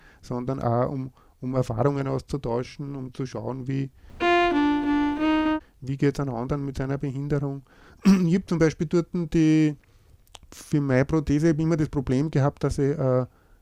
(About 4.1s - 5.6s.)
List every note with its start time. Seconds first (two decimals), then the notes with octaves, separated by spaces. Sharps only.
4.21 F4
4.53 D4
4.86 D4
5.19 D#4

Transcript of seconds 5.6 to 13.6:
wie geht es einem anderen mit seiner Behinderung. Ich habe zum Beispiel dort die, für meine Prothese immer das Problem gehabt, dass ich äh,